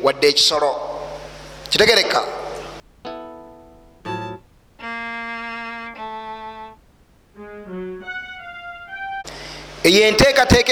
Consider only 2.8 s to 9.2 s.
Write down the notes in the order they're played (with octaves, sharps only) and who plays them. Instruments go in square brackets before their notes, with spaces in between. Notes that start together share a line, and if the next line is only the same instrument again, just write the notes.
[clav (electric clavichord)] B3 E4 [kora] A4
[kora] A2 F3 F#3 [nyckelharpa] A5
[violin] A#3
A3
[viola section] G#3
F#3
F#5
F5
G5